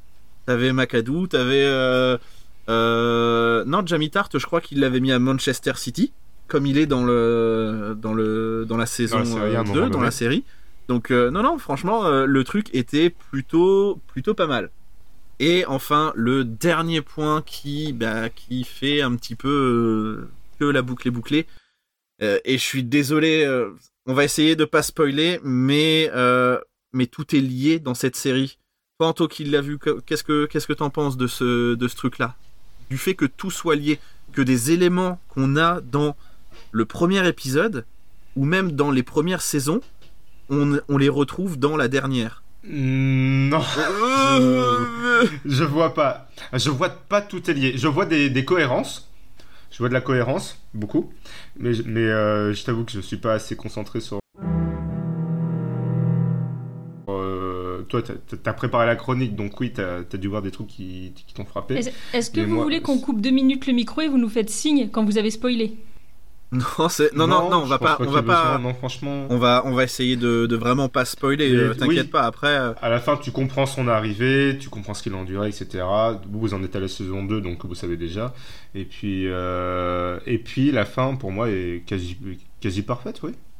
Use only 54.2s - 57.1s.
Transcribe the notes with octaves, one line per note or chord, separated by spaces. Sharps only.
D2 E3 G3
B2 D#3 E3 G3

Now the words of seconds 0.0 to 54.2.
T'avais Macadou, t'avais euh, euh, non Jamie Tart, je crois qu'il l'avait mis à Manchester City, comme il est dans le dans le dans la saison à un euh, moment 2 dans la série. Donc euh, non non franchement euh, le truc était plutôt plutôt pas mal. Et enfin le dernier point qui bah, qui fait un petit peu que la boucle est bouclée. Et je suis désolé, on va essayer de pas spoiler, mais mais tout est lié dans cette série. Toi, Anto, qui l'a vu, que- qu'est-ce que qu'est-ce que t'en penses de ce de ce truc-là, du fait que tout soit lié, que des éléments qu'on a dans le premier épisode ou même dans les premières saisons, on, on les retrouve dans la dernière. Mm, Non, Euh, je vois pas. Je vois pas tout est lié. Je vois des, des cohérences. Je vois de la cohérence, beaucoup. Mais, je- mais euh, je t'avoue que je suis pas assez concentré sur.